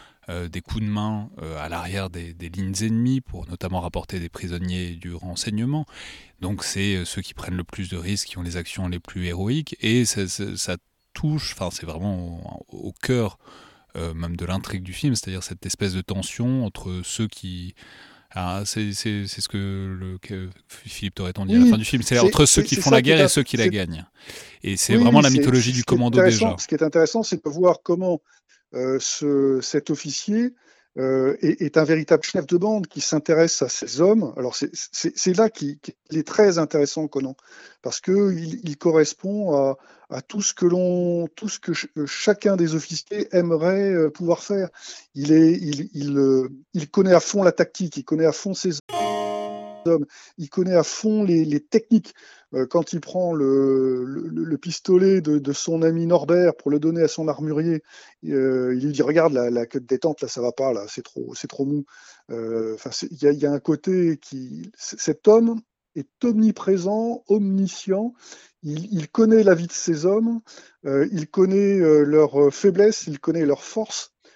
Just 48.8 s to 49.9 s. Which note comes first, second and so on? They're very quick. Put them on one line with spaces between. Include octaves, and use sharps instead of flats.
G#4 F4 D#4 G#3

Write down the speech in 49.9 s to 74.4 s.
hommes, il connaît à fond les, techniques. Quand il prend le, le, le pistolet de, de, son ami Norbert pour le donner à son armurier, il lui dit regarde la, la queue de détente là, ça va pas là, c'est trop, c'est trop mou. Enfin, il y a, y a un côté qui, cet homme est omniprésent, omniscient. Il, connaît la vie de ses hommes, euh, il connaît euh, leurs faiblesses, il connaît leurs forces.